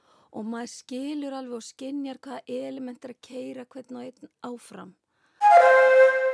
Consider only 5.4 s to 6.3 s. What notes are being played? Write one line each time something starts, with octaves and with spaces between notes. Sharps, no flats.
G#5
F5
C5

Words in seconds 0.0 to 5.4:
og maður skilur alveg og skinnjar hvaða element er að keira hvernig á einn áfram.